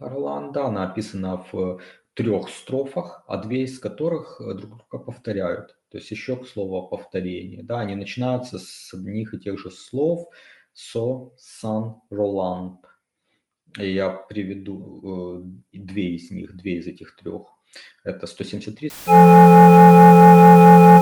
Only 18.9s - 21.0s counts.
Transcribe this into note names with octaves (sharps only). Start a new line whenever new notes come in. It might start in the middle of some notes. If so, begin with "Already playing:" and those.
F3 A4 G#5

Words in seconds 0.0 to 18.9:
Орландо. Она описана в трех строфах, а две из которых друг друга повторяют. То есть еще к слову о повторении. Да, они начинаются с одних и тех же слов. Со, сан, роланд. Я приведу э, две из них, две из этих трех. Это 173,